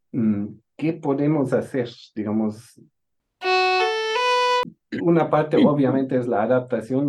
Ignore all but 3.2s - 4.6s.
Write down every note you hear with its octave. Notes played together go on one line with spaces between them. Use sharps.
F#4
A4
B4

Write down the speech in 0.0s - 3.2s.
¿qué podemos hacer? Digamos,